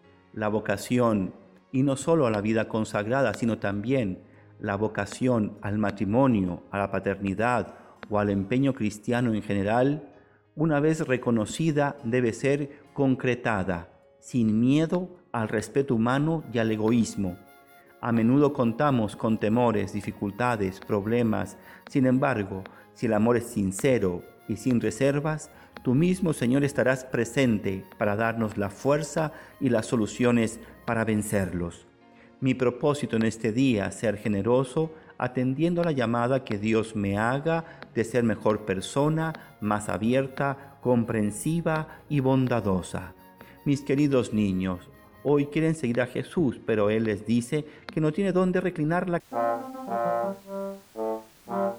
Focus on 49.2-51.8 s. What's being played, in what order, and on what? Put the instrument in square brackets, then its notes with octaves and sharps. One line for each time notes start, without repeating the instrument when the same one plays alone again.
[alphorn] A#2 [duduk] C4
[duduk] C4
C4
C4
[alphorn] A#2 [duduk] G3
[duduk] F3
G3
G3
[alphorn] A2
[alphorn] A#2 [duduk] G3